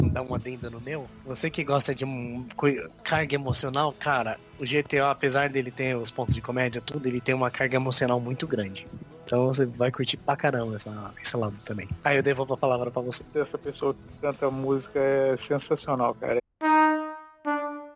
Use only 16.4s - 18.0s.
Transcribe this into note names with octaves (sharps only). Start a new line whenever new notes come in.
D#4
D4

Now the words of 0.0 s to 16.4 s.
dar uma adenda no meu, você que gosta de um carga emocional, cara, o GTA, apesar dele ter os pontos de comédia, tudo, ele tem uma carga emocional muito grande. Então você vai curtir pra caramba essa, esse lado também. Aí eu devolvo a palavra pra você. Essa pessoa que canta música é sensacional, cara.